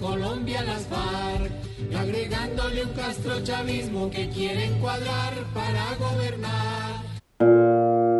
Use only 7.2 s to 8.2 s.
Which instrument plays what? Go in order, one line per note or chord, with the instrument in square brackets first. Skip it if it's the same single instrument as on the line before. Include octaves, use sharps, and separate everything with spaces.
[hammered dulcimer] A#2